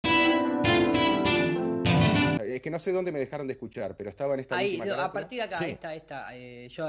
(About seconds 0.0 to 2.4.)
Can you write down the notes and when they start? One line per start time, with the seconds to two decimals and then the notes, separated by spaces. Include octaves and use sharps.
0.05 B3 D4 E4
0.19 D4
0.24 C4 E4
0.45 B3 D4
0.65 A3 C4 F4
0.78 E4
0.85 B3 D4
0.95 E4
1.05 G3 B3
1.25 F3 A3 D4
1.56 A3 C4
1.86 F3 B3 D4
2.00 A3
2.05 G3 B3
2.16 D4